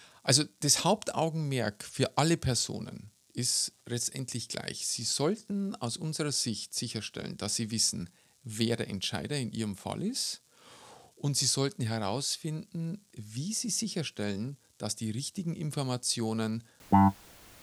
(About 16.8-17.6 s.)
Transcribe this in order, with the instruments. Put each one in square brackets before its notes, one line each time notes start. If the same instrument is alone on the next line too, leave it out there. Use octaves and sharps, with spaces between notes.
[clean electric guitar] G2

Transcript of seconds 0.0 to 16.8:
Also das Hauptaugenmerk für alle Personen ist letztendlich gleich. Sie sollten aus unserer Sicht sicherstellen, dass sie wissen, wer der Entscheider in ihrem Fall ist und sie sollten herausfinden, wie sie sicherstellen, dass die richtigen Informationen